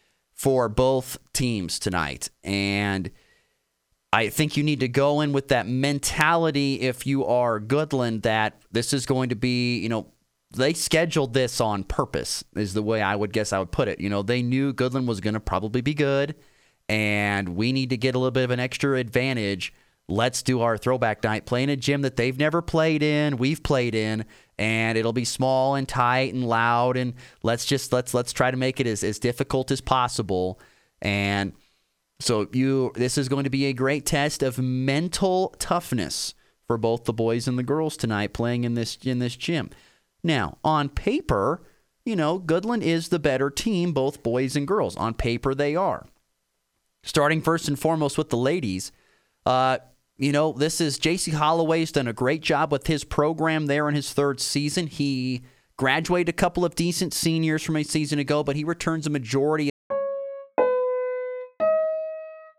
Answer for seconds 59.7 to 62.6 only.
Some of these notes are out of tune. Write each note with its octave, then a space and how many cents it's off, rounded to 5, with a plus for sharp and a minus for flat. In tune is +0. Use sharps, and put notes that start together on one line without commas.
C#5 -10
B4 +30
D#5 +30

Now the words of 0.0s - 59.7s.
for both teams tonight. And I think you need to go in with that mentality if you are Goodland that this is going to be, you know, they scheduled this on purpose, is the way I would guess I would put it. You know, they knew Goodland was going to probably be good, and we need to get a little bit of an extra advantage. Let's do our throwback night, play in a gym that they've never played in, we've played in, and it'll be small and tight and loud, and let's just let's let's try to make it as, as difficult as possible. And so you this is going to be a great test of mental toughness for both the boys and the girls tonight playing in this in this gym. Now, on paper, you know, Goodland is the better team, both boys and girls. On paper they are. Starting first and foremost with the ladies, uh, you know, this is JC Holloway's done a great job with his program there in his third season. He graduated a couple of decent seniors from a season ago, but he returns a majority